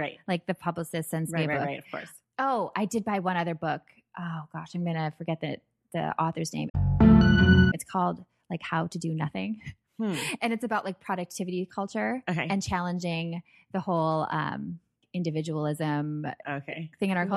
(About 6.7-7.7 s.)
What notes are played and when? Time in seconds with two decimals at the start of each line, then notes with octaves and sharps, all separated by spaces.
6.75 F#1
7.00 C#2 G2 F3 A3
7.21 F#6
7.39 F2 C3 F#3